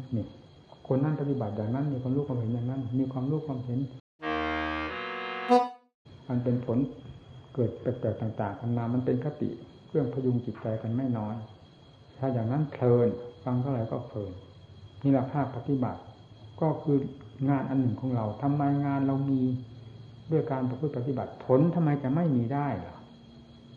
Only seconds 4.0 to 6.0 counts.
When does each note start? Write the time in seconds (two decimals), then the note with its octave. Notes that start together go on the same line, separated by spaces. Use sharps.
4.21 D#2 D#3 A#3 D#4
4.85 A#2 F#3 B3
5.50 B3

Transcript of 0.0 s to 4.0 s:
นี่คนนั้นปฏิบัติอย่างนั้น มีความรู้ความเห็นอย่างนั้น มีความรู้ความเห็น